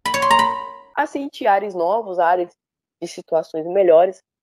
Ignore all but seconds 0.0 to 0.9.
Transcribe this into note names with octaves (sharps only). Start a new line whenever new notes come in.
B5
C#5
C6
A#5
B5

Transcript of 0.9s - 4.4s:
a sentir ares novos, áreas de situações melhores,